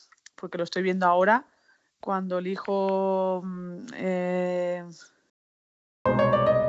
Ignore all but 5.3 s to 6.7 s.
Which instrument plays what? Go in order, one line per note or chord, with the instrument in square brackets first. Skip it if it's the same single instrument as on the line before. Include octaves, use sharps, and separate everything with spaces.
[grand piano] C2 B2 G#3 B3 C5
C#5
D5
D#5